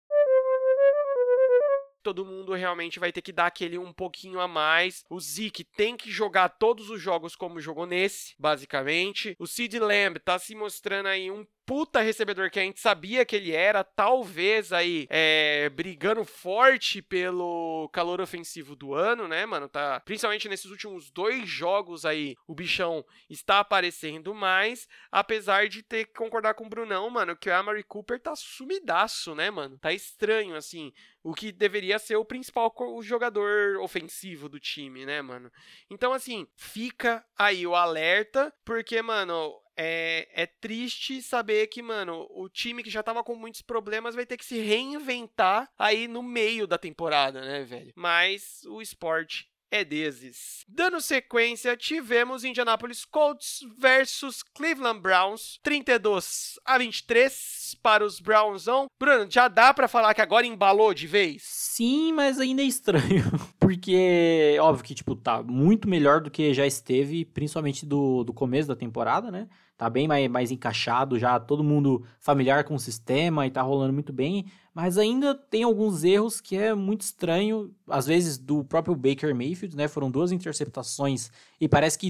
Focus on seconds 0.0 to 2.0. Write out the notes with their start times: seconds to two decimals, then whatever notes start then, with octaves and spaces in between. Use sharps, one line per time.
0.10 D5
0.26 C5
0.43 C5
0.60 C5
0.77 C#5
0.93 D5
1.05 C#5
1.16 B4
1.26 B4
1.37 C5
1.49 B4
1.60 D5
1.68 C#5